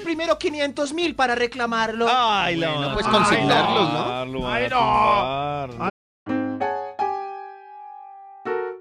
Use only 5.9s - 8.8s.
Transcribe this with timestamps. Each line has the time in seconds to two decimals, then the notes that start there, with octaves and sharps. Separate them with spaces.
6.26 G#2 C4
6.60 G#4 C#5 F#5 G#5 A5
6.99 G4 G5 G#5
8.45 F#4 A4 A#4